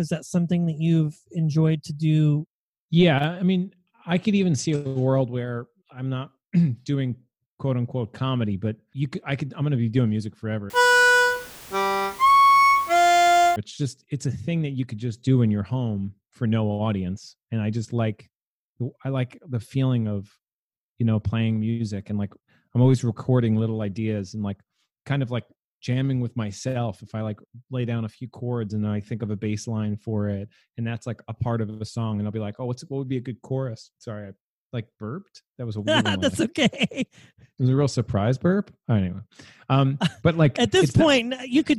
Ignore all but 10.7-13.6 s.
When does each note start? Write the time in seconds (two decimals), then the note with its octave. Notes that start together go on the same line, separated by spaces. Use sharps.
10.76 B4
11.73 G3
12.20 C#6
12.90 F4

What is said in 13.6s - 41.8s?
It's just, it's a thing that you could just do in your home for no audience. And I just like, I like the feeling of, you know, playing music and like, I'm always recording little ideas and like kind of like jamming with myself if i like lay down a few chords and i think of a bass line for it and that's like a part of a song and i'll be like oh what's what would be a good chorus? Sorry i like burped? That was a weird one. That's okay. it was a real surprise burp? Anyway um but like At this it's not- point, you could